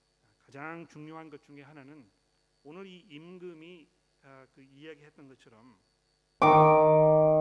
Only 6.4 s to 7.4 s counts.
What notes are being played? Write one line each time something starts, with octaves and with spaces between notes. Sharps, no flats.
D#3 D6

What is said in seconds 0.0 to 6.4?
가장 중요한 것 중에 하나는 오늘 이 임금이 아, 그 이야기했던 것처럼